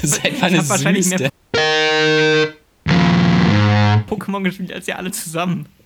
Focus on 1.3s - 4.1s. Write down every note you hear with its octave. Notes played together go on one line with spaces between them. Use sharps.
A#4 D#5
D#2 F3
G#2